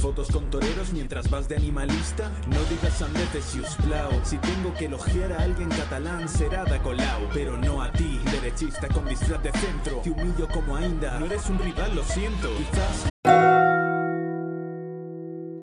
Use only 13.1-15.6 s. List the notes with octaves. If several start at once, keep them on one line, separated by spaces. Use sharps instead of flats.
E3 F#4 F5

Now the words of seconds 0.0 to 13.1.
fotos con toreros mientras vas de animalista. No digas sandeces si plau Si tengo que elogiar a alguien catalán será da Colau. Pero no a ti, derechista con disfraz de centro. Te humillo como a Inda, no eres un rival, lo siento. Quizás